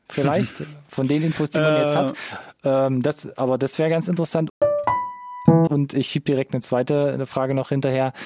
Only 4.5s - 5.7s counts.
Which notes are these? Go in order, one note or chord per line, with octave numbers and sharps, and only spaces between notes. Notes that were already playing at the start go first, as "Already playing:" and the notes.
D5
B5
E3